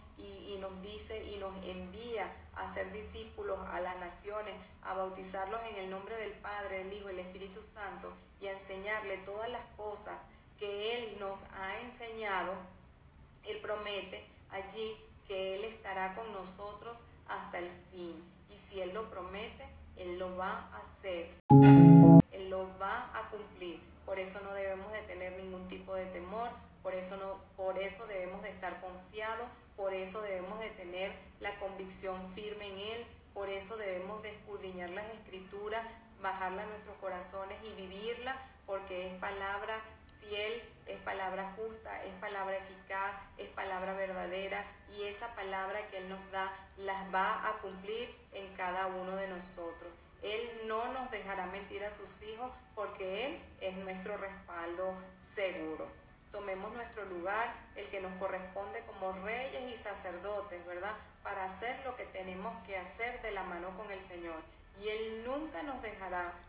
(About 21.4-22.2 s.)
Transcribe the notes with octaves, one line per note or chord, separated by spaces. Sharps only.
C#3 C#4
E3
E3